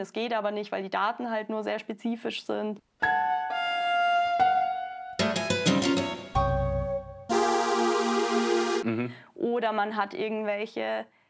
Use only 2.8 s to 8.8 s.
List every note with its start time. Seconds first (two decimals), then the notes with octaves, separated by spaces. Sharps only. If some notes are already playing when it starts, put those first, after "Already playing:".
3.02 F#5 A5 G#6
3.53 F5
4.40 F#5
5.19 G3 A3 G#4
5.36 E3 G#5
5.50 B4
5.66 C#3 G3 C4 D#4
5.82 A#3 C#4 F4
5.97 E2 C#5
6.35 B1 F#2 C3 C#5 G5 C#6 D#6
7.29 A#3 F4 G4 G#4